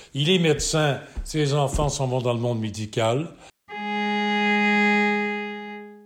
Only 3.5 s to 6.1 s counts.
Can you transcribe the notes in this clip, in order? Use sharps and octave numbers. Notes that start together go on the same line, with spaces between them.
G#3 G#4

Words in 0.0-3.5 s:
Il est médecin, ses enfants sont bons dans le monde médical.